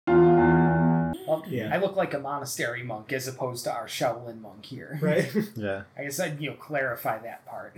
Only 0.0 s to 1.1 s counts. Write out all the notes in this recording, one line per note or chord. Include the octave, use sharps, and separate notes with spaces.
E2 F4
E2
E2